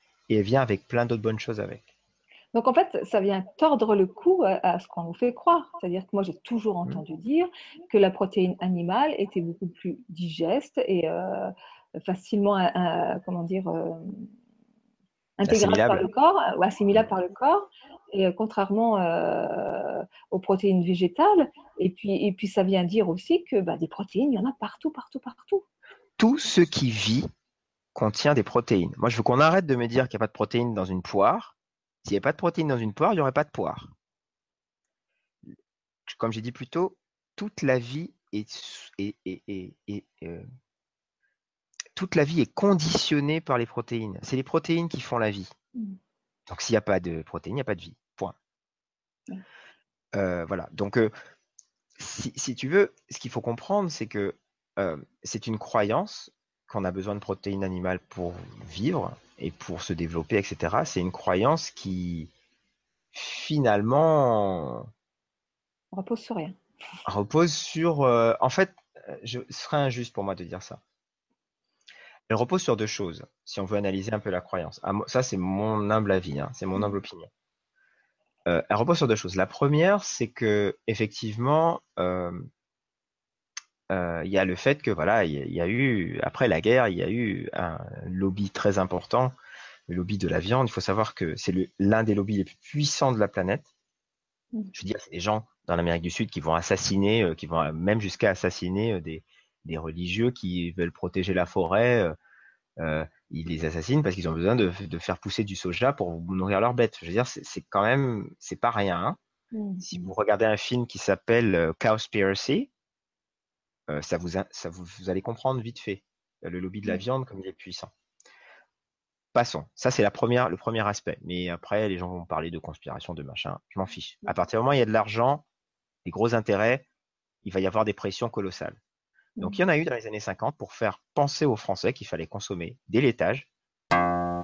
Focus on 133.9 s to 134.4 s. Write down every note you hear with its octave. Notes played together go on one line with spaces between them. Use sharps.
F2